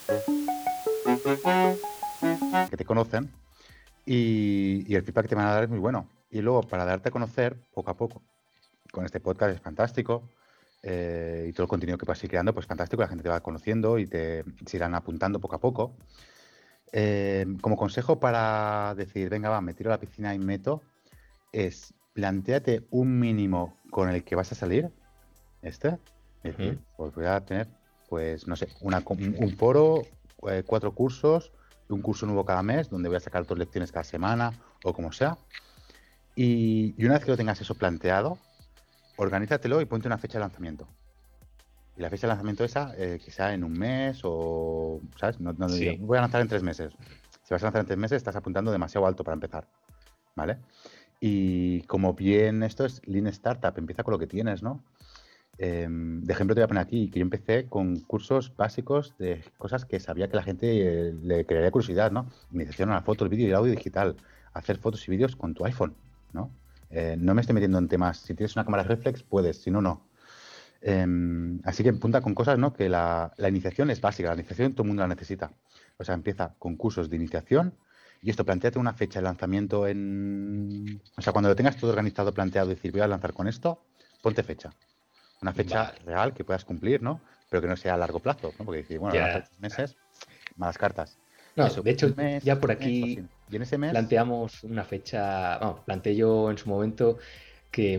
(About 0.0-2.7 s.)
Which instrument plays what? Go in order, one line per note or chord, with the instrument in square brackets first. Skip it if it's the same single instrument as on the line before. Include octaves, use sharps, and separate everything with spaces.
[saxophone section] G#2 [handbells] C#5
[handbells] D4
F#5
F#5
A4
[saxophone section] B2 [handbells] G#4
[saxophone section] C#3 [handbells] G#4
[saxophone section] F#3 [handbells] G#5
[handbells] G#4
G#5
G#5
[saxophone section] E3 [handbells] C#4
[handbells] C#4
[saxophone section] F#3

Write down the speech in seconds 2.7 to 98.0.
que te conocen, y, y el feedback que te van a dar es muy bueno. Y luego, para darte a conocer, poco a poco, con este podcast es fantástico, eh, y todo el contenido que vas a ir creando, pues fantástico, la gente te va conociendo y te se irán apuntando poco a poco. Eh, como consejo para decir, venga, va, me tiro a la piscina y meto, es planteate un mínimo con el que vas a salir, este, es decir, pues voy a tener, pues no sé, una, un foro, eh, cuatro cursos, un curso nuevo cada mes, donde voy a sacar dos lecciones cada semana o como sea. Y, y una vez que lo tengas eso planteado, organízatelo y ponte una fecha de lanzamiento. Y la fecha de lanzamiento esa, eh, que sea en un mes o, ¿sabes? No, voy a lanzar en tres meses. Si vas a lanzar en tres meses, estás apuntando demasiado alto para empezar, ¿vale? Y como bien esto es Lean Startup, empieza con lo que tienes, ¿no? Em, de ejemplo te voy a poner aquí que yo empecé con cursos básicos de cosas que sabía que la gente eh, le crearía curiosidad, ¿no? Iniciación a la foto, el vídeo y el audio digital, hacer fotos y vídeos con tu iPhone, ¿no? Eh, no me estoy metiendo en temas. Si tienes una cámara reflex, puedes, si no, no. Em, así que punta con cosas, ¿no? Que la, iniciación es básica, la iniciación todo el mundo la necesita. O sea, empieza con cursos de iniciación Y esto, planteate una fecha de lanzamiento en... O sea, cuando lo tengas todo organizado, planteado, decir, voy a lanzar con esto, ponte fecha. Una fecha real que puedas cumplir, ¿no? Pero que no sea a largo plazo, ¿no? Porque decir, bueno, meses, malas cartas. No, de hecho, ya por aquí ¿Y en ese mes? planteamos una fecha, vamos, planteé yo en su momento que